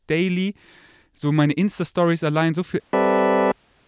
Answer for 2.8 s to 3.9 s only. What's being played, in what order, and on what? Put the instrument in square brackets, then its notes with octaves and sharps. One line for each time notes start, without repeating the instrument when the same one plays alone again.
[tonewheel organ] G3 C4 A4 B4 D5 E5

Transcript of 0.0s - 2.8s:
daily. So meine Insta-Stories allein, so viel